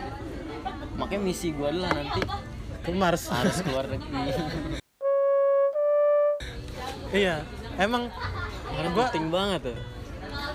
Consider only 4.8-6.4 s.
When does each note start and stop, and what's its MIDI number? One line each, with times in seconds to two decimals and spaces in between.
5.03 5.68 73
5.75 6.36 74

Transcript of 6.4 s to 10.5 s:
Iya emang harus Gua- penting banget tuh.